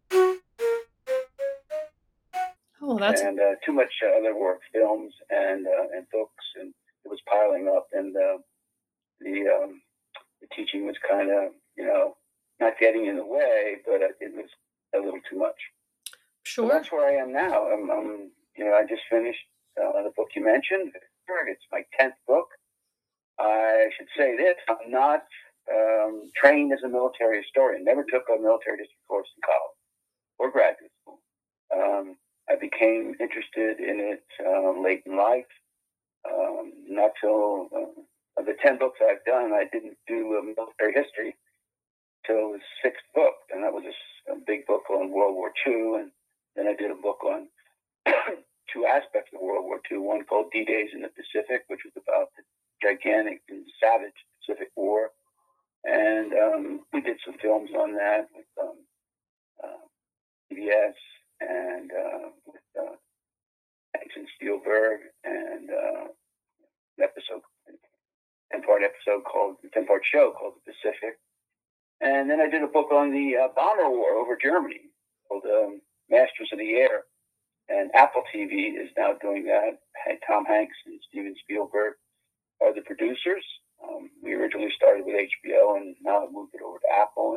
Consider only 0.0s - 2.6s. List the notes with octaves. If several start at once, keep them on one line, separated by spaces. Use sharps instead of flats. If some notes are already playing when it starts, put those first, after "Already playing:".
F#4
A#4
C5
C#5
D#5
F#5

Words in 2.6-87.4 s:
Oh, that's and uh, too much uh, other work, films and uh, and books, and it was piling up, and uh, the um, the teaching was kind of you know not getting in the way, but it was a little too much. sure. So that's where I am now. I'm, I'm you know I just finished uh, the book you mentioned. It's my tenth book. I should say this: I'm not um, trained as a military historian. Never took a military history course in college or graduate school. Um, I became interested in it um, late in life. Um, not till uh, of the 10 books I've done, I didn't do a military history till the sixth book. And that was a, a big book on World War II. And then I did a book on two aspects of World War II. One called D Days in the Pacific, which was about the gigantic and savage Pacific War. And um, we did some films on that with um, uh, PBS and uh, with uh, Spielberg and uh, an episode 10 part episode called, 10 part show called The Pacific. And then I did a book on the uh, bomber war over Germany called um, Masters of the Air. And Apple TV is now doing that. Tom Hanks and Steven Spielberg are the producers. Um, we originally started with HBO and now moved it over to Apple.